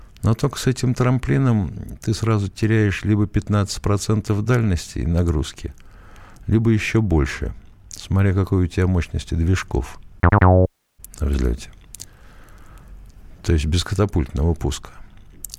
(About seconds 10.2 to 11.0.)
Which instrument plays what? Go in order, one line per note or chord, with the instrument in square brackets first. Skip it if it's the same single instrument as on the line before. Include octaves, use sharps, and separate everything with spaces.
[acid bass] F2
G#2
F#2